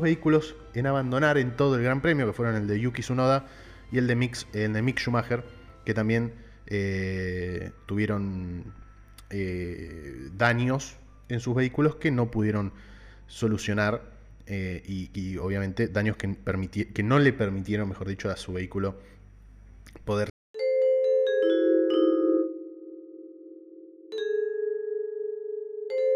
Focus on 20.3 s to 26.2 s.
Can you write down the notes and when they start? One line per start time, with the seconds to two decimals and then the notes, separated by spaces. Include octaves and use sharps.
20.54 A4
20.59 C5
20.82 C5
21.04 A4
21.27 G#4
21.42 E4
21.50 F#4
21.90 D#4
21.94 E4
24.12 A4
24.18 G#4
25.90 C5
25.98 A4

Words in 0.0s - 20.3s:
vehículos en abandonar en todo el Gran Premio, que fueron el de Yuki Tsunoda y el de, Mix, el de Mick Schumacher, que también eh, tuvieron eh, daños en sus vehículos que no pudieron solucionar eh, y, obviamente daños que, que, no le permitieron, mejor dicho, a su vehículo poder